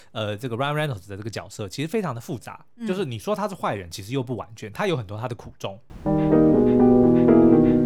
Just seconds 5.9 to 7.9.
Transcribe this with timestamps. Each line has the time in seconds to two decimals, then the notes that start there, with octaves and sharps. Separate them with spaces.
6.06 D#3 G3
6.30 A#3 D#4 G4
6.54 B2 G#3
6.80 B3 G4
7.03 E3
7.28 A#3 E4 G#4
7.52 D#3